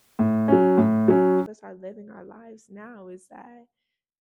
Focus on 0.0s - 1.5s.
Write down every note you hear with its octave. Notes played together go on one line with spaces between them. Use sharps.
A2
F#3 C#4
A2
F#3 C#4